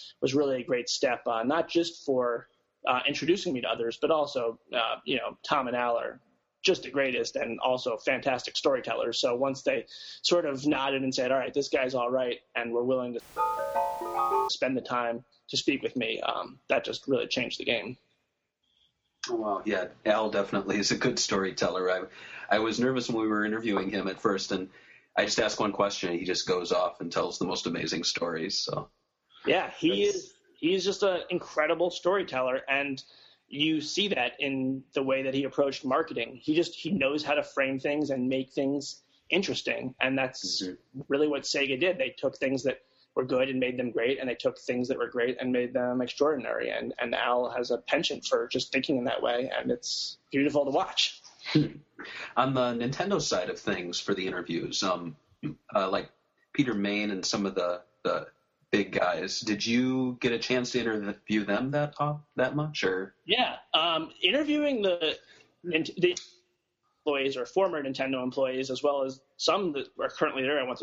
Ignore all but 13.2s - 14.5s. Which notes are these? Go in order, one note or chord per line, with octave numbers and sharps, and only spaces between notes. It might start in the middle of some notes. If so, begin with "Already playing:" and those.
A4 B4 C5 A5 D#6
C#5 D#5
C#5 F5 A5 A#5 C6
F4 A4
G5 G#5 A#5 C#6 D#6
G4 A4 A5 C6 C#6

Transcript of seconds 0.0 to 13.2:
was really a great step, uh, not just for uh, introducing me to others, but also, uh, you know, Tom and Al are just the greatest and also fantastic storytellers. So once they sort of nodded and said, all right, this guy's all right, and were willing to